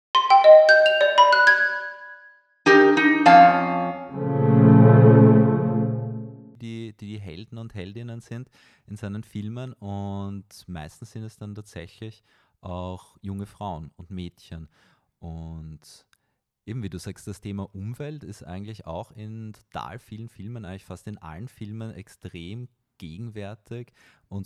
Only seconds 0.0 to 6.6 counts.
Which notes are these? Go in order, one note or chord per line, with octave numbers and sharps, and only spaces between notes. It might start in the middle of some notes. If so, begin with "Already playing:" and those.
C6
G5
D#5
G6
F7
D5
B5
F#6
G#6
D#4 G4 A#4
D#4
F2 C#4 F5 A5
A#2 C#3 F3 A3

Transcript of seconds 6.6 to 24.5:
die, die die Helden und Heldinnen sind in seinen Filmen und meistens sind es dann tatsächlich auch junge Frauen und Mädchen. Und eben wie du sagst, das Thema Umwelt ist eigentlich auch in total vielen Filmen, eigentlich fast in allen Filmen extrem gegenwärtig. Und